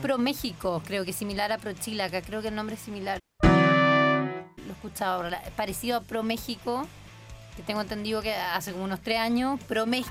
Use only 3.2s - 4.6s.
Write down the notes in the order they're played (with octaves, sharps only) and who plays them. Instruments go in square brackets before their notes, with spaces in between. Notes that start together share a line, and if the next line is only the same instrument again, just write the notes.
[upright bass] D3 C4 [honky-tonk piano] E3 F#3 [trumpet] D5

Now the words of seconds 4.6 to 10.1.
lo he escuchado ahora, parecido a Pro México, que tengo entendido que hace como unos tres años, Pro